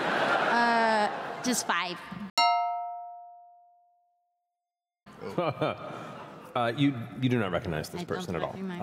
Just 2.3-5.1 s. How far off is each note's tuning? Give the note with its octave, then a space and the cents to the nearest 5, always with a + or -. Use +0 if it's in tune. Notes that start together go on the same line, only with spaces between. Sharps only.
F5 +15 A#5 +0 E6 -15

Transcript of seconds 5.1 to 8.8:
uh, you, you do not recognize this I don't person at all.